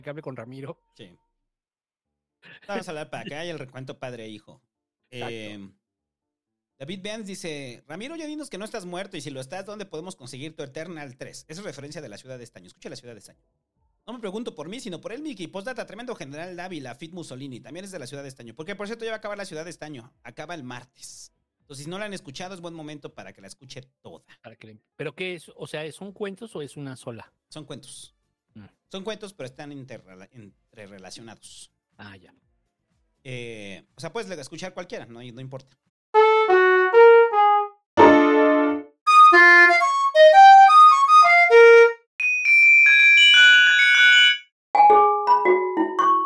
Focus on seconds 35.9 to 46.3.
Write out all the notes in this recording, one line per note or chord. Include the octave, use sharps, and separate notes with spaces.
A4
F#4
A#4
G#4
D4 F4 A4 D#5
D#6
F4
F5
C#6
D#5
G5
D#6
C#6
D#6
F5
A#4
D#7
D7
D7
G#6
D7
F#7
F#6
F7
G#6
C#7
F#6
F#7
G#5
G#4
B5
F#4
E4
C#6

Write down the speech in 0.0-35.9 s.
que hable con Ramiro. Sí. Vamos a hablar para que haya el recuento padre e hijo. Eh, David Benz dice, Ramiro, ya dinos que no estás muerto y si lo estás, ¿dónde podemos conseguir tu Eternal 3? Esa es referencia de la ciudad de estaño. Escucha la ciudad de estaño. No me pregunto por mí, sino por él, Miki. Postdata, tremendo general Dávila, Fit Mussolini. También es de la ciudad de estaño. Porque, por cierto, ya va a acabar la ciudad de estaño. Acaba el martes. Entonces, si no la han escuchado, es buen momento para que la escuche toda. Para que ¿Pero qué es? O sea, ¿son cuentos o es una sola? Son cuentos. Mm. Son cuentos, pero están entrerelacionados. Ah, ya. Eh, o sea, puedes escuchar cualquiera, no, no importa.